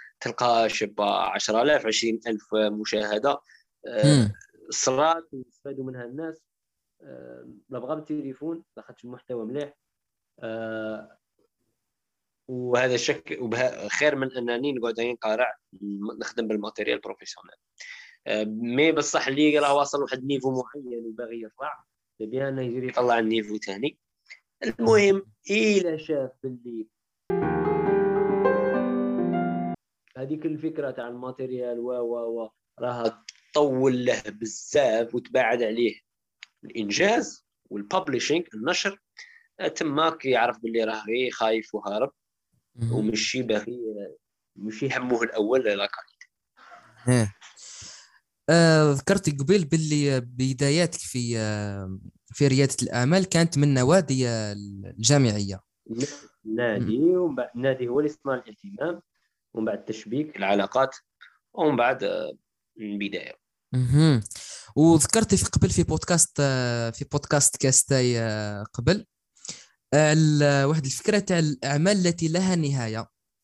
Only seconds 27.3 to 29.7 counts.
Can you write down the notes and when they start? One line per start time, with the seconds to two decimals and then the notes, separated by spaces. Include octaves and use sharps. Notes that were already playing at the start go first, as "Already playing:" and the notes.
Already playing: F3 G4 G#4
27.42 D#2 G4
27.65 G#4
27.86 G3 G4
28.15 G#4
28.30 G3
28.45 C5
28.74 B3 D5
29.18 F3
29.33 F5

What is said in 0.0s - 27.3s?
تلقى شبا 10000 20000 مشاهدة. آه، صرات واستفادوا منها الناس. آه، لا بغا بالتليفون لا خدمت المحتوى مليح. وهذا شك خير من انني نقعد نقارع نخدم بال matériel professionnel mais بصح اللي راه واصل لواحد ال niveau معين وباغي يطلع bien انه يجري يطلع ال niveau ثاني المهم إلى شاف باللي